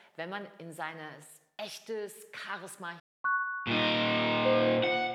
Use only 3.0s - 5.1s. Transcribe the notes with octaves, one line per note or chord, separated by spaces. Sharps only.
C#6 F#6
A#2 D#4
C5
F#5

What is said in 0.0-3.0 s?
wenn man in sein echtes Charisma